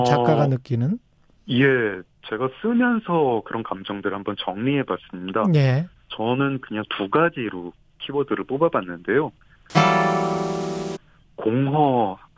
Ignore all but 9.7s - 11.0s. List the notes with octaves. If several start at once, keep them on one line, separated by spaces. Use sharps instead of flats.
E3 F#3 G3 A#3 A4